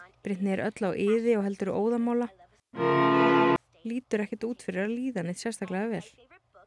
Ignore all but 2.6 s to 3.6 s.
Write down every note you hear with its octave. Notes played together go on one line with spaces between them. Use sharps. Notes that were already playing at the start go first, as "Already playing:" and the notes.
C#3 F3 A3 A#4
B4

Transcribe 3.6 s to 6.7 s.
lítur ekkert út fyrir að líða neitt sérstaklega vel.